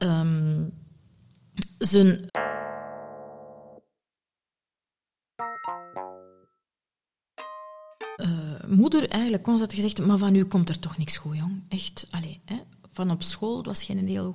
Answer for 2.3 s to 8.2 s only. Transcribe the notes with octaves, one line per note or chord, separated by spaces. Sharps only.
D2 G#2 A3 A#3
A#3 E6 A#6 C7
F3 A#5
F#2
D#5 C6
A4 G5 D#6